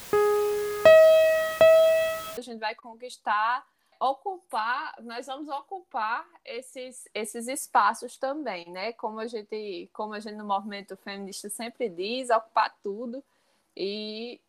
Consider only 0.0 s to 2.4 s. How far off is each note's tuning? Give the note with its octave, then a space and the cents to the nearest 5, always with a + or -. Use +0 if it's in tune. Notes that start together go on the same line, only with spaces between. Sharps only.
G#4 +0
D#5 +40
E5 -40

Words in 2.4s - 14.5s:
a gente vai conquistar ocupar, nós vamos ocupar esses, esses espaços também, né? Como a gente, como a gente no movimento feminista sempre diz, ocupar tudo e